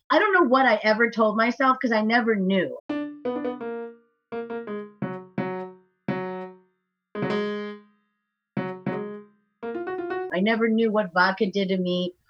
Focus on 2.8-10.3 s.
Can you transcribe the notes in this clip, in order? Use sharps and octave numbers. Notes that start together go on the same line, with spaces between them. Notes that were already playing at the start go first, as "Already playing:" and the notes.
D4
B3
D4
B3
A#3
A#3
A#3
G#3
F#3
F#3
F#3
G#3
F#3
G#3
F#3
F#3
G#3
A#3
F4
F#4
F4
F#4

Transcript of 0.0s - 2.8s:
I don't know what I ever told myself because I never knew.